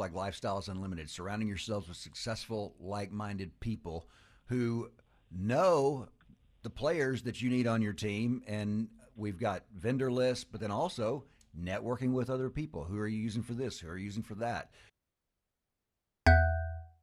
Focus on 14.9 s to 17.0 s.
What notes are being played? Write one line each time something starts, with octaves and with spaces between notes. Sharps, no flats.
E2 E5 F#5 F#6 G6